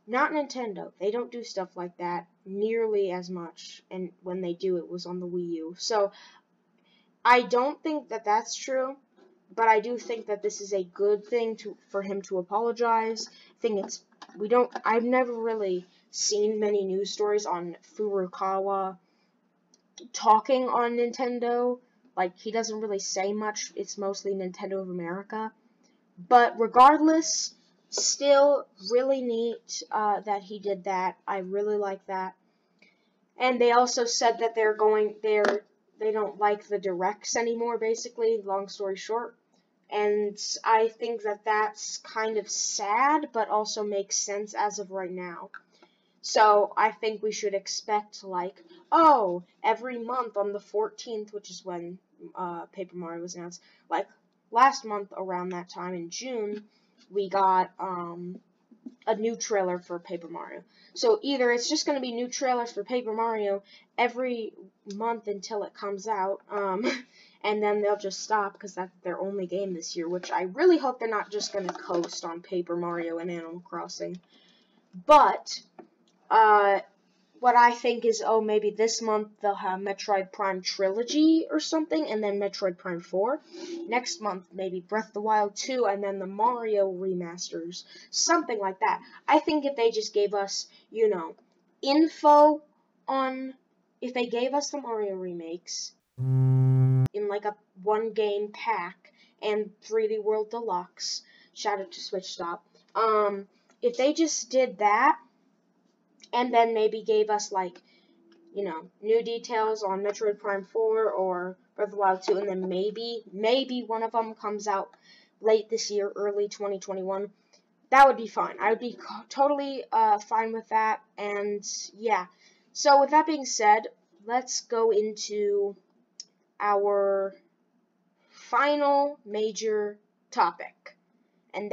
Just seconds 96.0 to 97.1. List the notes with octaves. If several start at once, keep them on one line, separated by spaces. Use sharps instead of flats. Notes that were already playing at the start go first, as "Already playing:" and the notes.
C3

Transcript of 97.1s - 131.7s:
in like a one game pack and 3D World Deluxe, shout out to Switch Stop, um, if they just did that, and then maybe gave us like you know, new details on Metroid Prime 4 or Breath of the Wild 2, and then maybe, maybe one of them comes out late this year, early 2021. That would be fine. I would be totally uh, fine with that, and yeah. So with that being said, let's go into our final major topic, and